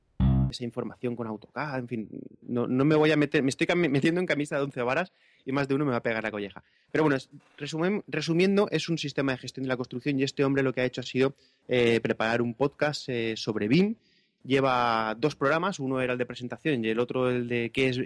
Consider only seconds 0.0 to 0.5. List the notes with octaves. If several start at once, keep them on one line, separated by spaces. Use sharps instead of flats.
C2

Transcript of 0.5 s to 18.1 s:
esa información con AutoCAD. En fin, no, me voy a meter, me estoy metiendo en camisa de once varas y más de uno me va a pegar la colleja. Pero bueno, resumiendo, es un sistema de gestión de la construcción y este hombre lo que ha hecho ha sido eh, preparar un podcast eh, sobre BIM. Lleva dos programas, uno era el de presentación y el otro el de qué es,